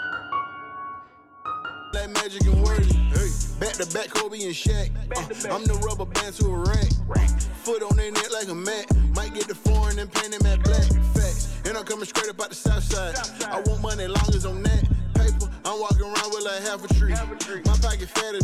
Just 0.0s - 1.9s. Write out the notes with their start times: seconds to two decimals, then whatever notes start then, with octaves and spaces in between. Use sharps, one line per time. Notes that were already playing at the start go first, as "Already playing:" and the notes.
Already playing: F6 F#6
0.12 F6
0.32 C#6
1.45 D#6
1.65 F6